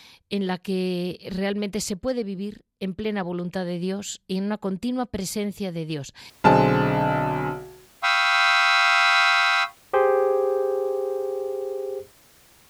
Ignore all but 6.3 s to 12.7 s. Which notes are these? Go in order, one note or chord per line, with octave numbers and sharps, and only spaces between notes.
B1 D3 C4 G#4 A5
F5 G5 B5 C#6 D#6 E6
G4 G#4 C5